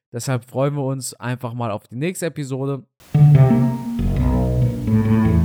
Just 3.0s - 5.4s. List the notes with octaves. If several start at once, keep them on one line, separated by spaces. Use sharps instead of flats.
D3
C3
A#3
F#1
B1
A#1
A2
A2
E2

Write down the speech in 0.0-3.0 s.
Deshalb freuen wir uns einfach mal auf die nächste Episode.